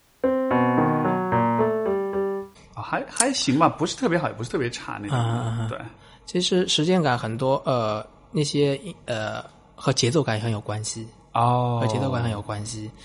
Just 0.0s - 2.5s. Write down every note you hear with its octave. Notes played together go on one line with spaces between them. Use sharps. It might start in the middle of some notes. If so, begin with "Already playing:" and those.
C4
B2
D#3
F#3
A#2
A3
G3
G3